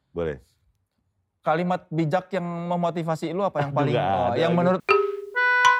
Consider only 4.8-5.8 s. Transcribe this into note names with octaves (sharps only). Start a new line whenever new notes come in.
G4 G#4
B4
B5 C6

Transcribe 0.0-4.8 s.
Boleh. Kalimat bijak yang memotivasi lu apa yang Aduh, paling oh, ada yang lagi. menurut